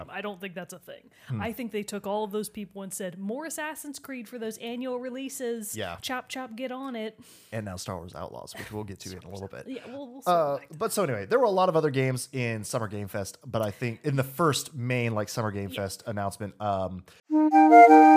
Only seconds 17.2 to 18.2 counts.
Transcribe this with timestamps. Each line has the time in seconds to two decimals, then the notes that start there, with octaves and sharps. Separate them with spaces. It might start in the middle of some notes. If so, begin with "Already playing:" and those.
17.30 D#4
17.50 D#4 G5
17.69 A#4 F5
17.88 D#4 G5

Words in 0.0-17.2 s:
Hmm. game. I don't think that's a thing. I think they took all of those people and said more Assassin's Creed for those annual releases. Yeah. Chop chop, get on it. and now Star Wars Outlaws, which we'll get to in a little bit. Yeah. We'll. We'll Uh, but so anyway, there were a lot of other games in Summer Game Fest, but I think in the first main like Summer Game Fest announcement, um,